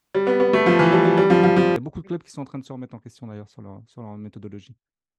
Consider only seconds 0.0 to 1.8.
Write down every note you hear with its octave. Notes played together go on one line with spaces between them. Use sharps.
G3
B3
B3
A3
F3
E3
G3
G3
G3
F3
F3
F3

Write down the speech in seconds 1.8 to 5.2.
a beaucoup de clubs qui sont en train de se remettre en question d'ailleurs sur leur, sur leur méthodologie.